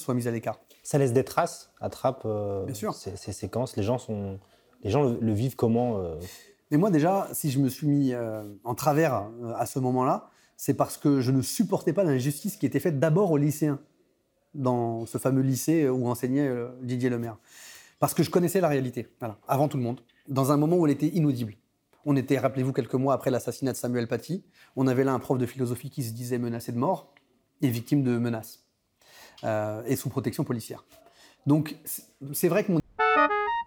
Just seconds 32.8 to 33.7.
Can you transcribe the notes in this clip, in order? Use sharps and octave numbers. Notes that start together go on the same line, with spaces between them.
A4 F#5 A5
D4 D#5 D#6
G#4
A#5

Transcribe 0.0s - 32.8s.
soient mis à l'écart. Ça laisse des traces, attrape euh, Ces, séquences. Les gens, sont, les gens le, vivent comment euh Mais moi déjà, si je me suis mis euh, en travers à ce moment-là, c'est parce que je ne supportais pas l'injustice qui était faite d'abord aux lycéens, dans ce fameux lycée où enseignait Didier Lemaire. Parce que je connaissais la réalité, avant tout le monde, dans un moment où elle était inaudible. On était, rappelez-vous, quelques mois après l'assassinat de Samuel Paty. On avait là un prof de philosophie qui se disait menacé de mort et victime de menaces euh, et sous protection policière. Donc, c'est vrai que mon